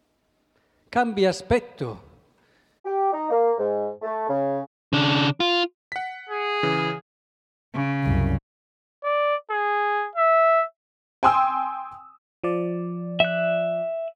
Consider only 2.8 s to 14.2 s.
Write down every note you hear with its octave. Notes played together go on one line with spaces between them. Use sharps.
G4
D#4
A#3
G#2
A3
C#3
C#3 D4
F4
F#5 B6
G#4
C#3 E3
C#3
C2 F#2
D5
G#4
E5
G5 G#5 C6 D#6 E6
F3 D5
E5 F#6